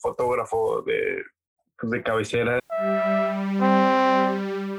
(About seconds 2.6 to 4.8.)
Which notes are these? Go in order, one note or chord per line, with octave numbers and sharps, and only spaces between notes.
G3 E5
C4